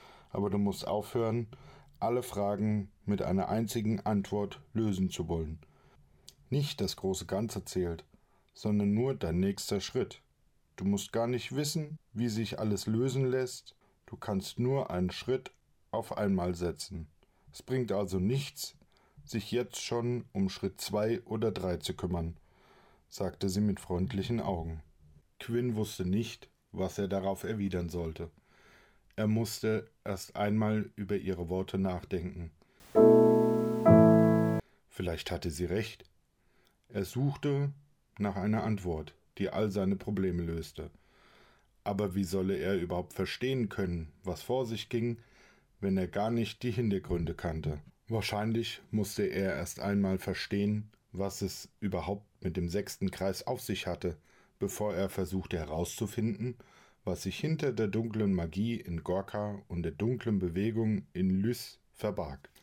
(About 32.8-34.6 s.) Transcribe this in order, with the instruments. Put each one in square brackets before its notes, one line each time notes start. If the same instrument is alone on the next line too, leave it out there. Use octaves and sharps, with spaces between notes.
[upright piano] B2 A3 E4 A4
A2 E3 A3 E4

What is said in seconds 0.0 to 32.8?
Aber du musst aufhören, alle Fragen mit einer einzigen Antwort lösen zu wollen. Nicht das große Ganze zählt, sondern nur dein nächster Schritt. Du musst gar nicht wissen, wie sich alles lösen lässt, du kannst nur einen Schritt auf einmal setzen. Es bringt also nichts, sich jetzt schon um Schritt zwei oder drei zu kümmern, sagte sie mit freundlichen Augen. Quinn wusste nicht, was er darauf erwidern sollte. Er musste erst einmal über ihre Worte nachdenken.